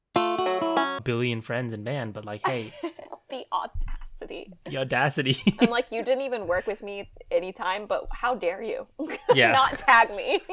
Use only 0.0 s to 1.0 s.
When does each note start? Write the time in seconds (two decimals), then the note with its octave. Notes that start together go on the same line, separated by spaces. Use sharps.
0.16 A3 F4
0.39 F#4
0.46 F#3
0.62 E4
0.77 C#4